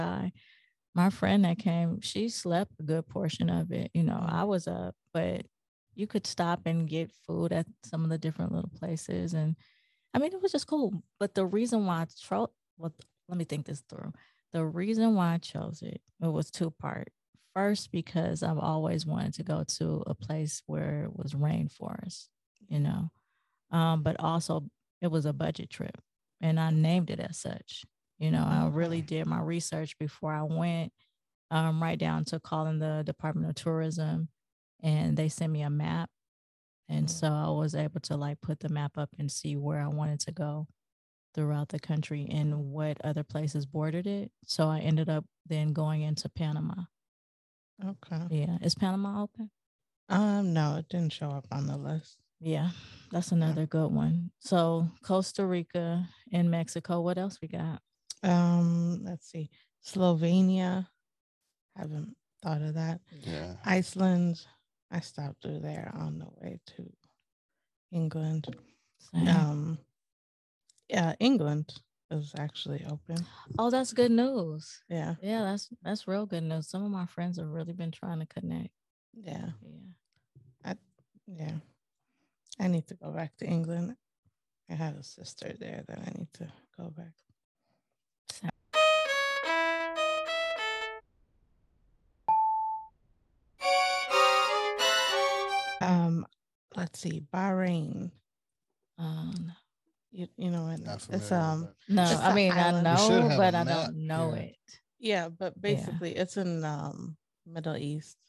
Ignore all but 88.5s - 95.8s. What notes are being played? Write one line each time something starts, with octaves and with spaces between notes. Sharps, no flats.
D#5
C#5
E4
D#5
E5
A4
A5
C#5 F#5 D7
G4 C5 C#5 A#5 D#6 F6
G#4 D5
C5 E5 A5 B5 F#6 A#6
G4 C#5 C#6
G5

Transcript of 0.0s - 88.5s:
I. My friend that came, she slept a good portion of it. You know, I was up, but you could stop and get food at some of the different little places. And I mean, it was just cool. But the reason why I tro- well, let me think this through the reason why I chose it, it was two part. First, because I've always wanted to go to a place where it was rainforest, you know, um, but also it was a budget trip and I named it as such. You know, I really did my research before I went, um, right down to calling the Department of Tourism and they sent me a map. And so I was able to like put the map up and see where I wanted to go throughout the country and what other places bordered it. So I ended up then going into Panama. Okay. Yeah. Is Panama open? Um, no, it didn't show up on the list. Yeah, that's another yeah. good one. So Costa Rica and Mexico. What else we got? Um, let's see. Slovenia. Haven't thought of that. Yeah. Iceland. I stopped through there on the way to England. Same. Um, yeah, England is actually open. Oh, that's good news. Yeah. Yeah, that's that's real good news. Some of my friends have really been trying to connect. Yeah. Yeah. I yeah. I need to go back to England. I have a sister there that I need to go back. Same.